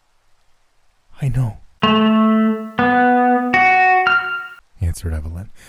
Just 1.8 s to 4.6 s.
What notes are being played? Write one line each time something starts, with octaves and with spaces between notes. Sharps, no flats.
A3
B3
F#4
F6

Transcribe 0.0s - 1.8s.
I know,